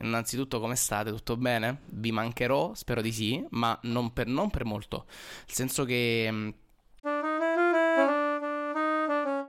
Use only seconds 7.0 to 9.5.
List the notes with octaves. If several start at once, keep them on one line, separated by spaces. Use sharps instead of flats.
D4
D#4
E4
F4
E4
C#4
D4
D4
D#4
D4
C#4